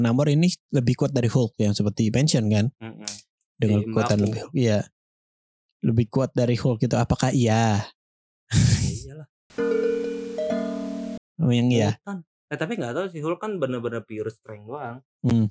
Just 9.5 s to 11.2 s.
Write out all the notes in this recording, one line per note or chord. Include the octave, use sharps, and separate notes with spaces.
G3 A#3 C#4 A#4
A4
A#4
A#4
D#5
G3 A#3 C#4 E5